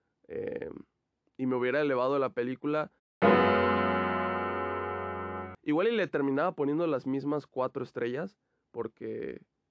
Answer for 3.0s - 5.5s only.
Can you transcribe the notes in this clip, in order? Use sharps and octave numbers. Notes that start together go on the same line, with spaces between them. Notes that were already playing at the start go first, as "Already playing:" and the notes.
F#2 G#3 B3 F4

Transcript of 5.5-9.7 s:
Igual y le terminaba poniendo las mismas cuatro estrellas, porque,